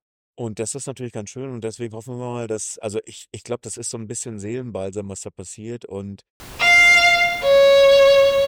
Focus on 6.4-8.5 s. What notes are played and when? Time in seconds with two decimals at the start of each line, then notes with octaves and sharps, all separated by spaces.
6.60 F5
7.43 C#5